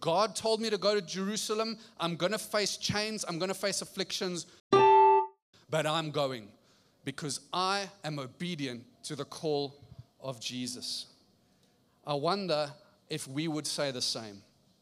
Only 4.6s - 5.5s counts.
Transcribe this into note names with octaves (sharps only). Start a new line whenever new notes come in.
G4 G#5 A5